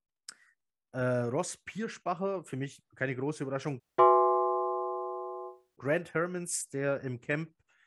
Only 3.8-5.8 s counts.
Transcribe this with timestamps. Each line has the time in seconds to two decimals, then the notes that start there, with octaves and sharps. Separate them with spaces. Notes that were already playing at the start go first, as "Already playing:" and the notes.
3.98 F#4 B4 E5 G#5 C6 D6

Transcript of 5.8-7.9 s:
Grant Hermans, der im Camp